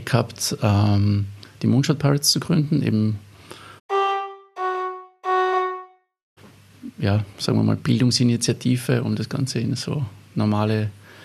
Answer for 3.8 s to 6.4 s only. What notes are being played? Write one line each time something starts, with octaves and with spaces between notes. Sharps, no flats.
G4
F#4
F#4